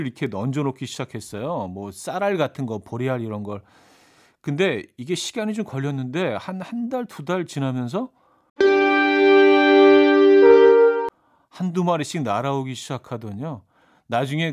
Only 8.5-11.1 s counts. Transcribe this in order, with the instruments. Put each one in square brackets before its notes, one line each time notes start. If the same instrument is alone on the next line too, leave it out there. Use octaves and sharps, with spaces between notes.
[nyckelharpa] D4 G5 [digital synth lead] G4
[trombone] A#4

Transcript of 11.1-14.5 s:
한두 마리씩 날아오기 시작하더니요. 나중에